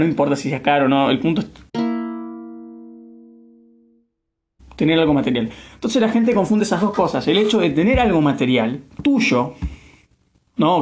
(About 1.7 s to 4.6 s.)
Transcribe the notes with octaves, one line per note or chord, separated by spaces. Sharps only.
A#3 E4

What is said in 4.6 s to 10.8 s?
tener algo material. Entonces la gente confunde esas dos cosas. El hecho de tener algo material, tuyo, ¿no?